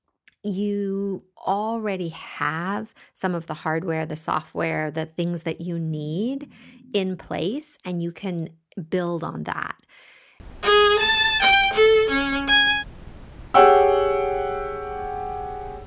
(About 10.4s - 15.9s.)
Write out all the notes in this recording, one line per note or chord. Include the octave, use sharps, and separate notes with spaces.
G#4
A5
G5
A4
C#4
G#5
G4 G#4 C#5 F#5 G5 E6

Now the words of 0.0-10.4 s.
you already have some of the hardware, the software, the things that you need in place, and you can build on that.